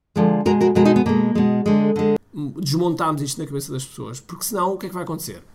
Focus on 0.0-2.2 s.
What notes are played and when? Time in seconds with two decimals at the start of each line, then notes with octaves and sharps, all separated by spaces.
0.16 D3 F3 G#3
0.46 B2 G#3 F#4 A#4
0.61 F#4 A#4
0.75 B2 G#3 F#4 A#4
0.85 D#4 F#4
0.96 B3
1.06 B2 G#3 A#3
1.35 B2 G#3
1.66 D3 G#3
1.96 D3 G#3